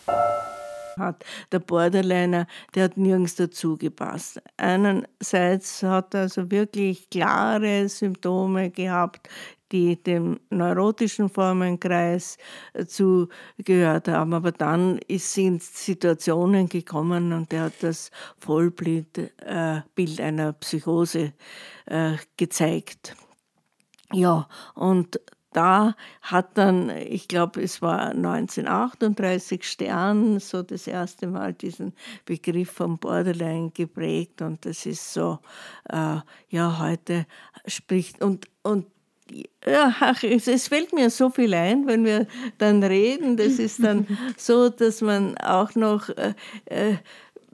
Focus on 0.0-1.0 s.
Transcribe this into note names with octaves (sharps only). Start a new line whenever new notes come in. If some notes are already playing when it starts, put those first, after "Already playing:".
D5 F5 E6